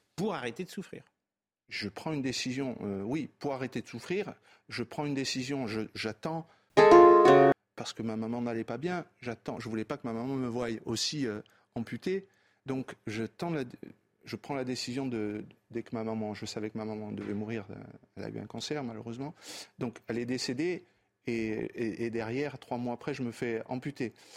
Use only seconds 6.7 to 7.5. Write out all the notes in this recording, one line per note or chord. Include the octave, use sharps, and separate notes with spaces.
G#3 G#4 A4
F4
C#3 F#4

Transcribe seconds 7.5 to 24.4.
parce que ma maman n'allait pas bien. J'attends, je voulais pas que ma maman me voie aussi amputée. Donc je tends la, je prends la décision de, dès que ma maman, je savais que ma maman devait mourir, elle a eu un cancer malheureusement, donc elle est décédée, et, derrière, trois mois après, je me fais amputer.